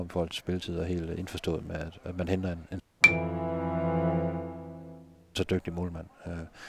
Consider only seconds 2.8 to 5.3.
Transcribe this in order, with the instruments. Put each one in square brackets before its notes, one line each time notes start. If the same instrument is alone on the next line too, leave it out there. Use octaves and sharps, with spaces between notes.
[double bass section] F2 E3 [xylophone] D7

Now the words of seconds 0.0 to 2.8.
op i forhold til spilletid og helt indforstået med, at, at man henter en, en